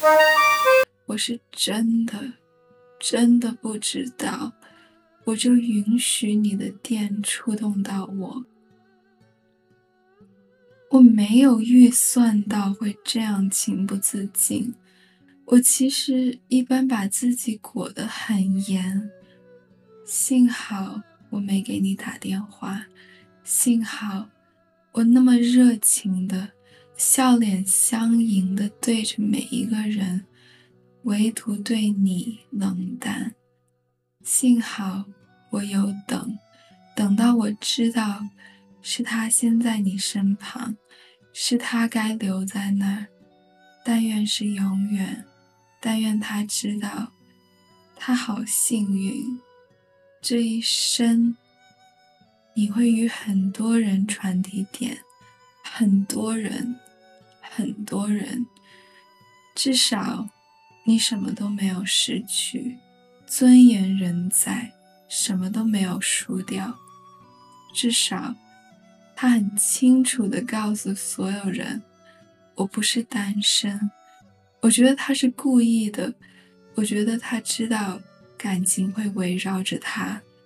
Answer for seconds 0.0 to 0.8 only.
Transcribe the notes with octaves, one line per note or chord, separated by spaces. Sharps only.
D#4
A#5
D6
C5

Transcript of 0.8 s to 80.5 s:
我是真的真的不知道，我就允许你的电触动到我，我没有预算到会这样情不自禁。我其实一般把自己裹得很严，幸好我没给你打电话，幸好我那么热情的笑脸相迎的对着每一个人，唯独对你冷淡。幸好我有等，等到我知道是他先在你身旁，是他该留在那儿，但愿是永远。但愿他知道，他好幸运。这一生，你会与很多人传递点，很多人，很多人。至少，你什么都没有失去，尊严仍在，什么都没有输掉。至少，他很清楚的告诉所有人：我不是单身。我觉得他是故意的，我觉得他知道感情会围绕着他，